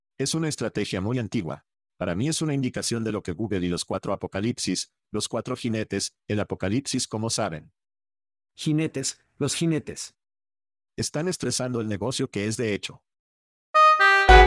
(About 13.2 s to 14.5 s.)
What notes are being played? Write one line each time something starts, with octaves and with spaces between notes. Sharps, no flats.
D#5
G4
A1 F#4 G#4 B4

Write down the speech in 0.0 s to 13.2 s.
Es una estrategia muy antigua. Para mí es una indicación de lo que Google y los cuatro apocalipsis, los cuatro jinetes, el apocalipsis como saben. Jinetes, los jinetes. Están estresando el negocio que es de hecho.